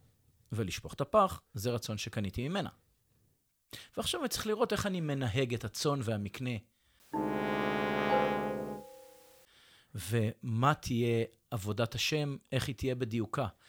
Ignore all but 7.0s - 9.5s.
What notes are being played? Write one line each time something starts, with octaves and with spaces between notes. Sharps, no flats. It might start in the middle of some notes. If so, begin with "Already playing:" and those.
D2 C3 G#3 D#4
B4 C5 G#5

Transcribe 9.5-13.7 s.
ומה תהיה עבודת השם, איך היא תהיה בדיוקה.